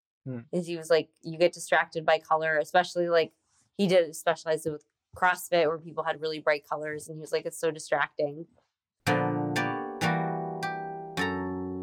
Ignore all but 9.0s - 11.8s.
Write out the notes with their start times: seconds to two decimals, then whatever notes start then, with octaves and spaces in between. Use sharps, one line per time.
9.07 A#2 D3 F3 A#3 B3
9.56 A#3 B3 G4 C#5 D5
10.01 E3 G3 A#3 F#4
10.63 G4
11.17 F#2 A4 A#5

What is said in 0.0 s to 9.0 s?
Hmm. because he was like, you get distracted by color, especially like he did specialize with CrossFit where people had really bright colors, and he was like, it's so distracting.